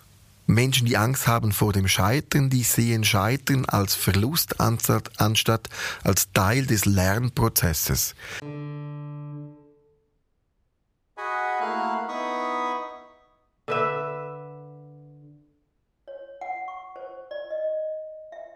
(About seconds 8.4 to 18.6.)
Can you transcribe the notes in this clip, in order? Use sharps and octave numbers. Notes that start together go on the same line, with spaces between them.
D3
F#4 G#4 D#5 F#5 G#5 B5
A3 A#3 E4 F#4 F5 F#6
B3 D#4 E4 B5 C#6 D#6
D3 B4 E5
C#5
F#5
C#6
C5
D5
D#5
E5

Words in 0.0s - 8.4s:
Menschen, die Angst haben vor dem Scheitern, die sehen Scheitern als Verlust anstatt als Teil des Lernprozesses.